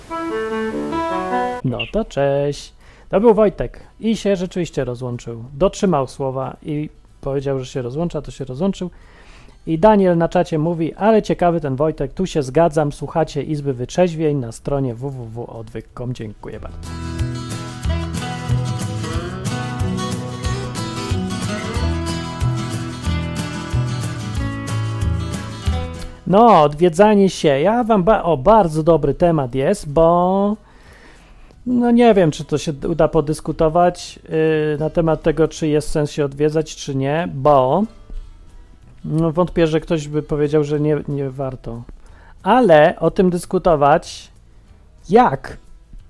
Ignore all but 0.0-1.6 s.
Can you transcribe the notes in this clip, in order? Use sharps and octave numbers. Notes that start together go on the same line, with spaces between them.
E4
A3
A3
D2
E4
F#3
B3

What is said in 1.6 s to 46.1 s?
No to cześć. To był Wojtek i się rzeczywiście rozłączył. Dotrzymał słowa i powiedział, że się rozłącza, to się rozłączył. I Daniel na czacie mówi, ale ciekawy ten Wojtek, tu się zgadzam, słuchacie Izby Wyczeźwień na stronie www.odwyk.com. Dziękuję bardzo. No, odwiedzanie się. Ja wam. Ba- o, bardzo dobry temat jest, bo. No nie wiem, czy to się uda podyskutować yy, na temat tego, czy jest sens się odwiedzać, czy nie, bo. No, wątpię, że ktoś by powiedział, że nie, nie warto. Ale o tym dyskutować, jak